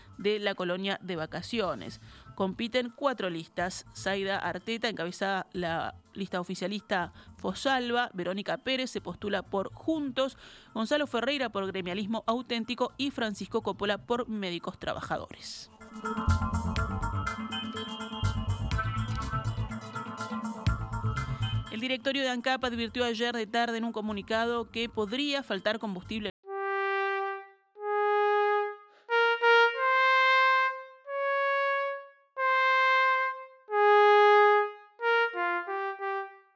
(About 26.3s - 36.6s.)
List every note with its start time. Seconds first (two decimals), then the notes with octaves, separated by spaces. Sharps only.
26.46 G4
27.78 G#4
29.11 A#4
29.42 A#4
29.76 C5
31.07 C#5
32.39 C5
33.71 G#4
35.02 A#4
35.35 F4
35.68 G4
36.01 G4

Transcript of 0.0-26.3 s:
de la colonia de vacaciones. Compiten cuatro listas. Zaida Arteta encabeza la lista oficialista Fosalva, Verónica Pérez se postula por Juntos, Gonzalo Ferreira por Gremialismo Auténtico y Francisco Coppola por Médicos Trabajadores. El directorio de ANCAP advirtió ayer de tarde en un comunicado que podría faltar combustible